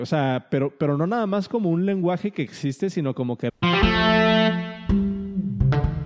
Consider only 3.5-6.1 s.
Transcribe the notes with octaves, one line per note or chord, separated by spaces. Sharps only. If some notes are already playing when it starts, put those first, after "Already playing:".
F3
G3
F3 A3
G3
A#2
C3
D3
D#3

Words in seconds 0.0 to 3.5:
O sea, pero, pero no nada más como un lenguaje que existe, sino como que